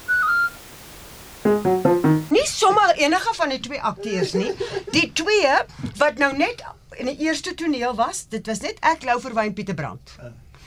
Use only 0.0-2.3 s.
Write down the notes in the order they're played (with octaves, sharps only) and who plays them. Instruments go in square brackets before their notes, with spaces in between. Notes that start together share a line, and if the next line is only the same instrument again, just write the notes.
[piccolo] F#6
D#6
F6
[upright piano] G#3
F#3
F3
D#3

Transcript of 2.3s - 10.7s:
Nie sommer enige van die twee akteurs nie. Die twee wat nou net in die eerste toneel was, dit was net ek Louwerwyn Pieter Brandt.